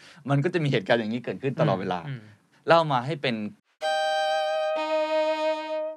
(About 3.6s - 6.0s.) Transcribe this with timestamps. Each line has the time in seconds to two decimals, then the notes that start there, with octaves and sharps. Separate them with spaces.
3.82 D#5 G5
4.76 D#4